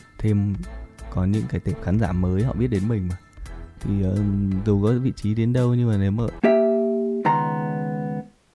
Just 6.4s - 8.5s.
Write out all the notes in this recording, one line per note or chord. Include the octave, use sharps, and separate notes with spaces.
A#3 G4 E5
C#2 D#3 B3 A#5 C6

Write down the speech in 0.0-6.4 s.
thêm có những cái tệp khán giả mới họ biết đến mình mà. Thì uh, dù có vị trí đến đâu nhưng mà nếu mà